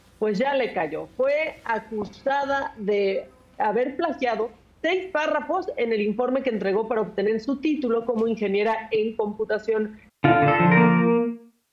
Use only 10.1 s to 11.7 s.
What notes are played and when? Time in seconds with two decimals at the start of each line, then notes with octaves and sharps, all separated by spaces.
10.24 D3 F4
10.42 D3
10.48 A4
10.60 F3
10.72 A#4
10.77 A#3